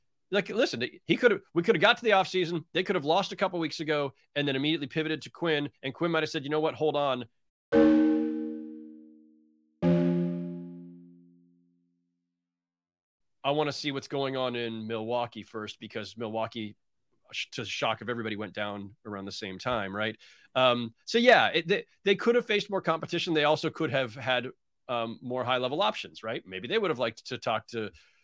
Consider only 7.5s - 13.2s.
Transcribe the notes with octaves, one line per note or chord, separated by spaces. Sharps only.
A#3 D#4 A#4 C#5
F3 C4 F4 C5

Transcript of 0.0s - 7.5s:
like listen he could have we could have got to the offseason. They could have lost a couple weeks ago and then immediately pivoted to quin. And quin might have said you know what? Hold on.